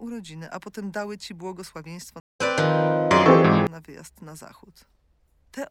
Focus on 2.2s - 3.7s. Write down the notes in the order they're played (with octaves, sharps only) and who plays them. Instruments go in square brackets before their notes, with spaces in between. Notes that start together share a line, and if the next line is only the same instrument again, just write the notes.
[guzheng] C4 B4 D5
D#3 F3
[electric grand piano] F#2 C6 [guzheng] G#4 D5
[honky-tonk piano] E3 C4 G4 [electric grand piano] A4 C#6
[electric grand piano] G#2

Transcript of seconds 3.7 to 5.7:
na wyjazd na zachód. Te